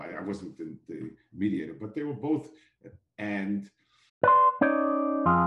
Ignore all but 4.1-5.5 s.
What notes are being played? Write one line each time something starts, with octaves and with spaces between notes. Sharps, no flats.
B4 D5 C6
C#4 D#4 C#5 D5
F2 F4 G#4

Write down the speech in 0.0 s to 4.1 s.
I, I wasn't the, the, mediator, but they were both, and